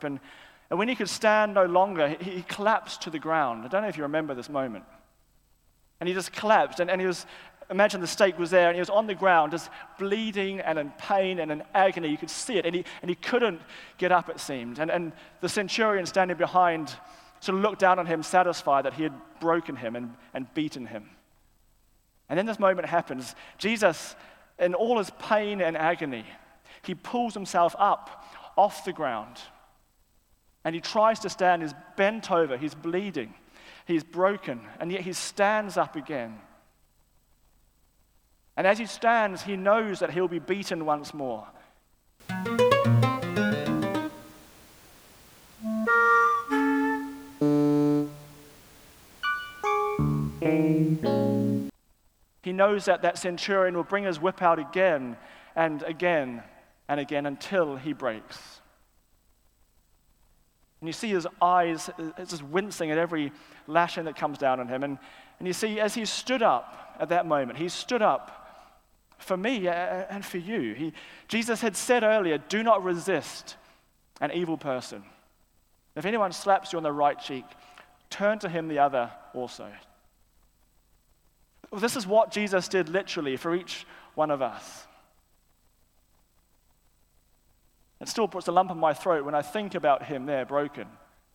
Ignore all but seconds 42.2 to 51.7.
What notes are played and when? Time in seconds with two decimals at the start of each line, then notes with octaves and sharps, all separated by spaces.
42.29 F#3
42.45 A#3
42.59 B4
42.71 C#5
42.84 A#2
43.03 C4
43.22 F3
43.36 G#3
43.52 D3
43.66 D#2
43.82 G3
43.94 D#4
45.59 A3
45.87 A#4 D6
46.50 C#4 A4
47.41 D3
49.23 D6 F#6
49.64 G#4 C#6 D6
49.99 D2
50.42 D#3 E3
51.03 A#2 G#3 C#4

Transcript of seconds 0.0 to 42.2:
And, and when he could stand no longer, he, he collapsed to the ground. I don't know if you remember this moment. And he just collapsed, and, and he was imagine the stake was there and he was on the ground just bleeding and in pain and in agony. You could see it and he, and he couldn't get up, it seemed. And, and the centurion standing behind sort of looked down on him, satisfied that he had broken him and, and beaten him. And then this moment happens. Jesus, in all his pain and agony, he pulls himself up off the ground and he tries to stand. He's bent over, he's bleeding, he's broken, and yet he stands up again. And as he stands, he knows that he'll be beaten once more.